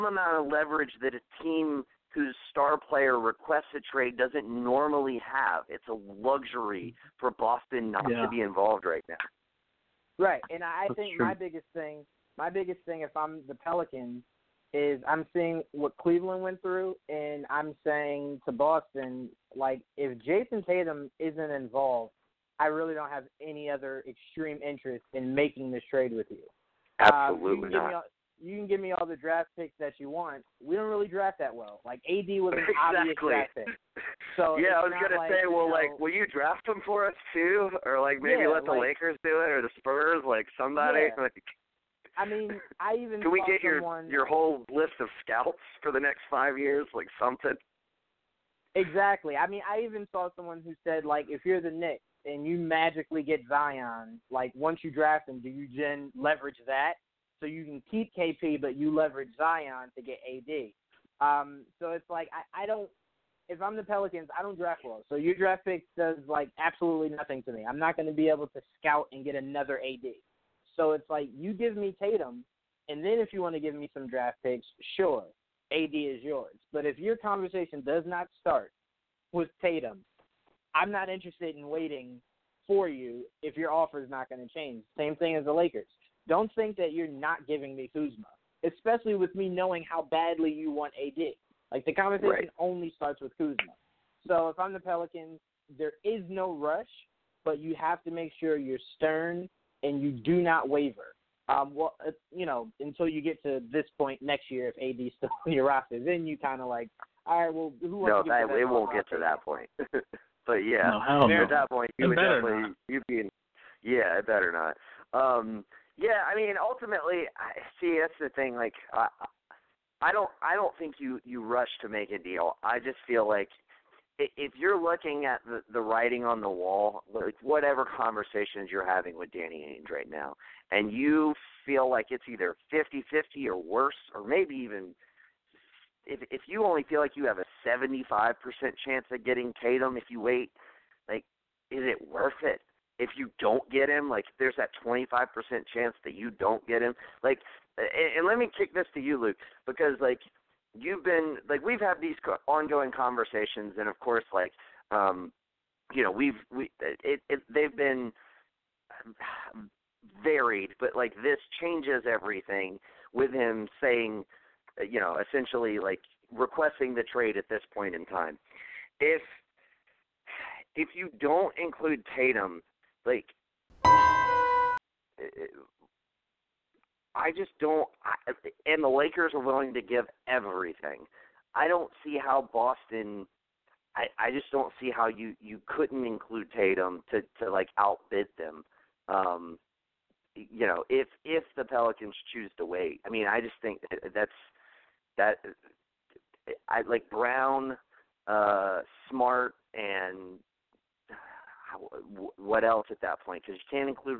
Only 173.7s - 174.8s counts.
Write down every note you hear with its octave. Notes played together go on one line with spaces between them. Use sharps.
C5 B5
B4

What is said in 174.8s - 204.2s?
uh, I just don't. I, and the Lakers are willing to give everything. I don't see how Boston. I I just don't see how you you couldn't include Tatum to to like outbid them. Um, you know, if if the Pelicans choose to wait, I mean, I just think that that's that I like Brown, uh, Smart, and what else at that point? Because you can't include